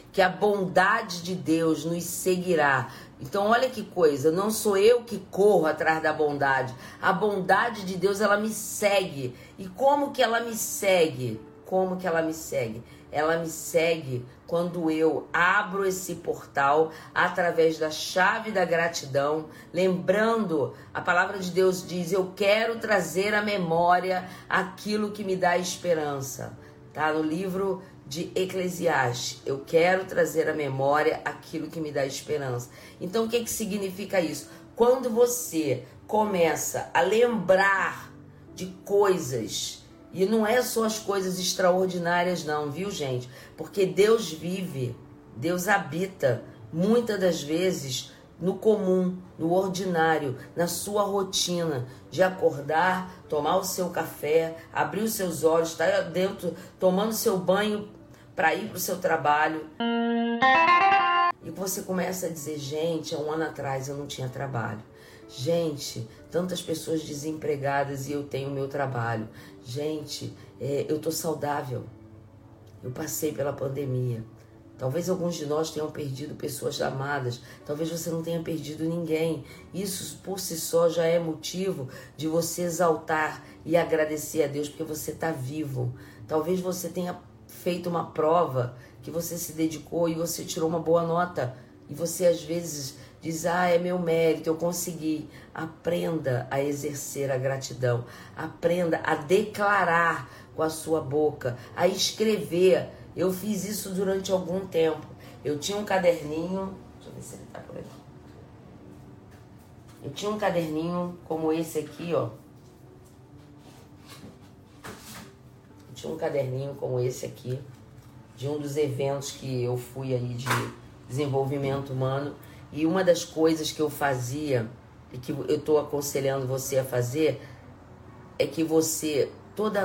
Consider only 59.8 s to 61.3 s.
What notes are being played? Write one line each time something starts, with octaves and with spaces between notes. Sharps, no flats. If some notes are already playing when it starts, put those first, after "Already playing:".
Already playing: A#3
C4
E4
F4
G4
G4
F4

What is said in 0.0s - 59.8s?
que a bondade de Deus nos seguirá. Então, olha que coisa, não sou eu que corro atrás da bondade. A bondade de Deus, ela me segue. E como que ela me segue? Como que ela me segue? Ela me segue quando eu abro esse portal através da chave da gratidão, lembrando, a palavra de Deus diz: Eu quero trazer à memória aquilo que me dá esperança. Tá no livro de Eclesiastes. Eu quero trazer à memória aquilo que me dá esperança. Então, o que, que significa isso? Quando você começa a lembrar de coisas, e não é só as coisas extraordinárias, não, viu, gente? Porque Deus vive, Deus habita, muitas das vezes no comum, no ordinário, na sua rotina de acordar, tomar o seu café, abrir os seus olhos, estar dentro tomando seu banho para ir para o seu trabalho